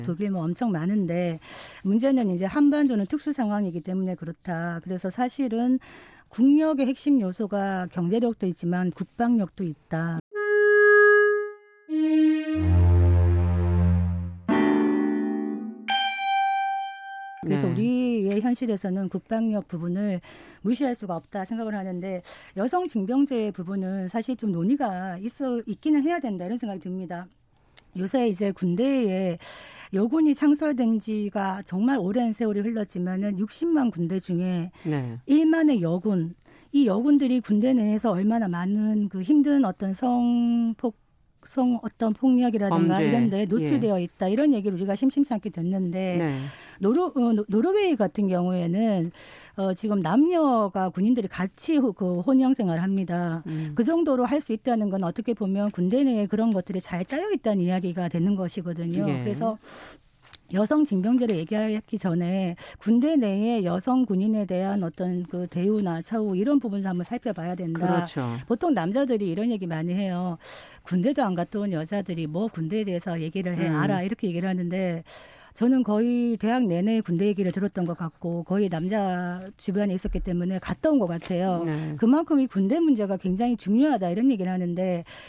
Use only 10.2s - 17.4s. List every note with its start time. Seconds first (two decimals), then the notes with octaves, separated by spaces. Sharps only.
10.34 G#4
11.87 D#4
12.53 F2
14.49 A3 B3 D4 F#4 G4
15.90 G5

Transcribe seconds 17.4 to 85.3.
그래서 네. 우리의 현실에서는 국방력 부분을 무시할 수가 없다 생각을 하는데 여성 징병제 부분은 사실 좀 논의가 있어 있기는 해야 된다 이런 생각이 듭니다. 요새 이제 군대에 여군이 창설된 지가 정말 오랜 세월이 흘렀지만은 60만 군대 중에 네. 1만의 여군 이 여군들이 군대 내에서 얼마나 많은 그 힘든 어떤 성폭 성 어떤 폭력이라든가 범죄. 이런 데 노출되어 예. 있다 이런 얘기를 우리가 심심찮게 듣는데 네. 노르 어, 노르웨이 같은 경우에는 어 지금 남녀가 군인들이 같이 그 혼영 생활을 합니다. 음. 그 정도로 할 수 있다는 건 어떻게 보면 군대 내에 그런 것들이 잘 짜여 있다는 이야기가 되는 것이거든요. 예. 그래서 여성 징병제를 얘기하기 전에 군대 내에 여성 군인에 대한 어떤 그 대우나 처우 이런 부분을 한번 살펴봐야 된다. 그렇죠. 보통 남자들이 이런 얘기 많이 해요. 군대도 안 갔다 온 여자들이 뭐 군대에 대해서 얘기를 해 음. 알아 이렇게 얘기를 하는데 저는 거의 대학 내내 군대 얘기를 들었던 것 같고 거의 남자 주변에 있었기 때문에 갔다 온 것 같아요. 네. 그만큼 이 군대 문제가 굉장히 중요하다 이런 얘기를 하는데